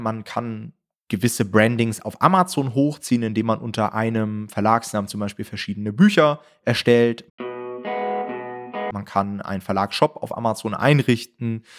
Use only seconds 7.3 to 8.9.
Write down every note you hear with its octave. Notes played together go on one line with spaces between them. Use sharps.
B2
G#3 B3
B2
G#3 B3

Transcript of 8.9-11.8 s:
Man kann einen Verlagsshop auf Amazon einrichten.